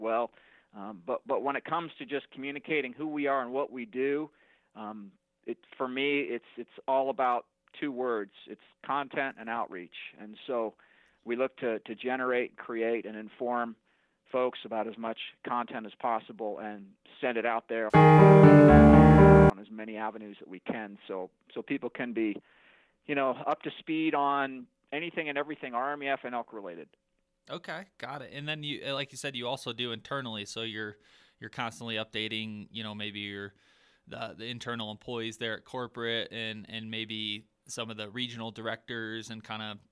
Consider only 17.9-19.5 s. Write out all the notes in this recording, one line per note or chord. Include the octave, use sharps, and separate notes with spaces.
D#3 G#4
G3
D3
D2
D#3
G3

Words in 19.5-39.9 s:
on as many avenues that we can so so people can be you know up to speed on anything and everything RMEF and elk related. Okay, got it. And then you uh, like you said you also do internally so you're you're constantly updating, you know, maybe your the, the internal employees there at corporate and and maybe some of the regional directors and kind of